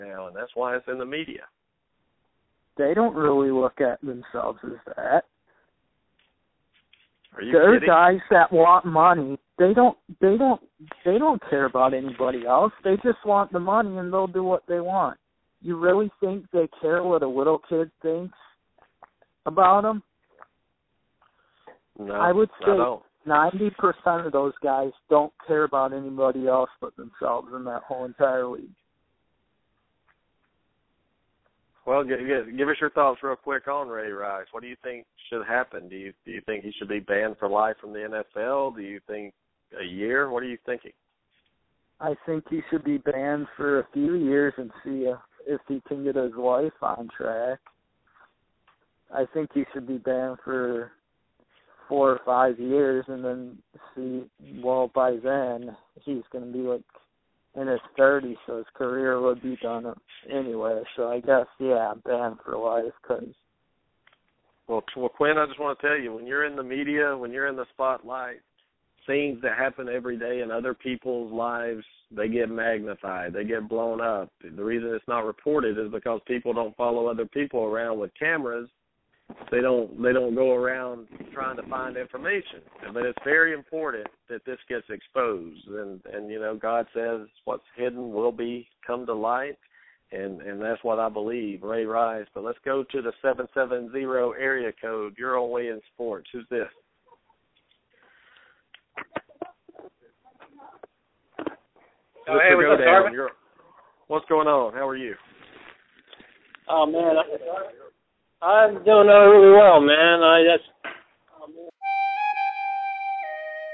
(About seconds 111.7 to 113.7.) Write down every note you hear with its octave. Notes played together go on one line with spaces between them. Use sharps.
G5
G#5
G5
G5
D#5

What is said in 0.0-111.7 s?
now, and that's why it's in the media. they don't really look at themselves as that. Are you there are kidding? guys that want money. They don't they don't they don't care about anybody else. They just want the money and they'll do what they want. You really think they care what a little kid thinks about them? no, I would say- Ninety percent of those guys don't care about anybody else but themselves in that whole entire league. Well, give, us your thoughts real quick on Ray Rice. What do you think should happen? Do you do you think he should be banned for life from the NFL? Do you think a year? What are you thinking? I think he should be banned for a few years and see if, if he can get his life on track. I think he should be banned for four or five years and then see, well, by then he's going to be like in his 30s, so his career would be done anyway. So I guess, yeah, banned for life because Well, well, Quinn, I just want to tell you, when you're in the media, when you're in the spotlight, things that happen every day in other people's lives, they get magnified, they get blown up. The reason it's not reported is because people don't follow other people around with cameras. They don't they don't go around trying to find information. But it's very important that this gets exposed and and you know God says what's hidden will be come to light and and that's what I believe, Ray Rice. But let's go to the seven seven zero area code. You're on Weigh In Sports. Who's this? Oh, hey, what's up, you're- What's going on? How are you? Oh man, I, I'm doing uh, really well, man. I just,